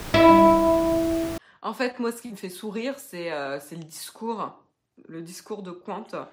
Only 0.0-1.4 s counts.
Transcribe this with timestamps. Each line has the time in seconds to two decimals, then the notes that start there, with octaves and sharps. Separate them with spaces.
0.14 E4